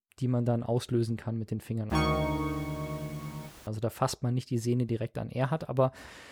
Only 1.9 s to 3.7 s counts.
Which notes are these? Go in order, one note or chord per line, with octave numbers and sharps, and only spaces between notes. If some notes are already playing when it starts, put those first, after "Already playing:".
D2 D#3 D#4 C#6